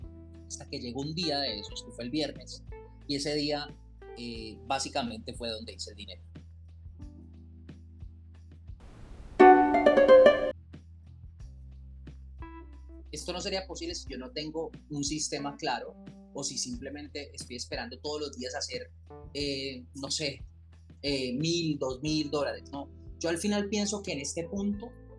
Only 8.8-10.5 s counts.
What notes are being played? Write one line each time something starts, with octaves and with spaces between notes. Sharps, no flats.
D4 F#4 B4 F#5
F5
D5
C#5
C5
D5